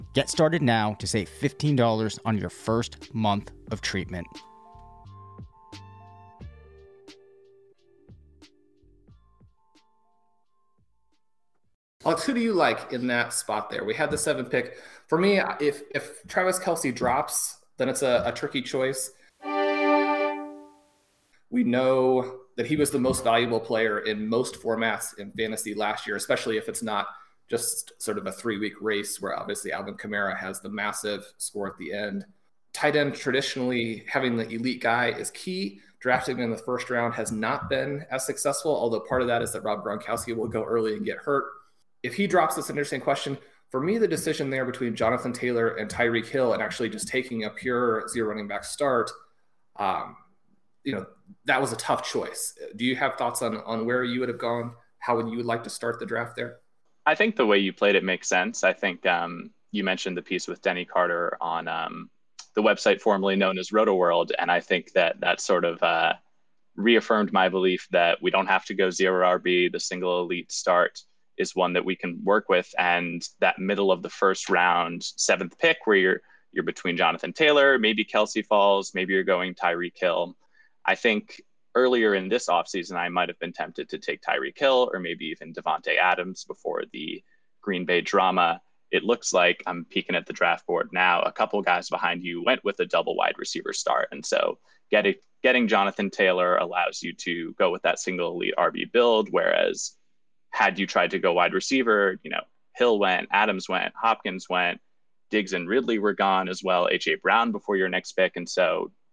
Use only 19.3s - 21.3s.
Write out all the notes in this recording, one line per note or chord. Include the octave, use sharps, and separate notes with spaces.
D4 G4 D5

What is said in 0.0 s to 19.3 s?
Get started now to save $15 on your first month of treatment. Alex, who do you like in that spot there? We had the seven pick. For me, if if Travis Kelce drops, then it's a, a tricky choice.